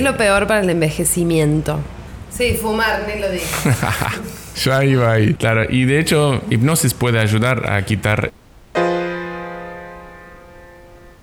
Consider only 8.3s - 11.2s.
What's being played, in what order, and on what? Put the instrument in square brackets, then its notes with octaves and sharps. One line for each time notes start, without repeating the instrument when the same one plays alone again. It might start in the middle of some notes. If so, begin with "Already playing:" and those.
[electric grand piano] F3 F4 G#4 B4 C5 D#5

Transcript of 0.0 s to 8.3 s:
lo eh, peor para el envejecimiento? Sí, fumar, ni lo digo. Yo iba ahí. Claro, y de hecho, hipnosis puede ayudar a quitar.